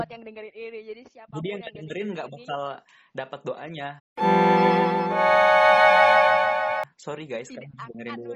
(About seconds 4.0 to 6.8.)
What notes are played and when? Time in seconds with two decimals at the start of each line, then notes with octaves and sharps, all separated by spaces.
4.19 F3 G3 B3 A5
5.14 C#5 D#5 F#5 G#5 A5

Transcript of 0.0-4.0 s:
buat yang dengerin ini. Jadi siapa pun Jadi yang yang dengerin nggak bakal dapat doanya.